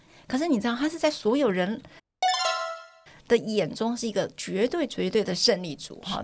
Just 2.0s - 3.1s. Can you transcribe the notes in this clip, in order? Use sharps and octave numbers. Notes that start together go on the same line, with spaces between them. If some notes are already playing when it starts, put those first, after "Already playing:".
F#5
A6
C6
F6
E5